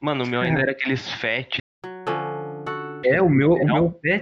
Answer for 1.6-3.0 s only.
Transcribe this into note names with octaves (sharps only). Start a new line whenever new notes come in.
F#3
D3 F3 C#4
F#4 A4 F#5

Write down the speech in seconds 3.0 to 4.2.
É, o meu, o meu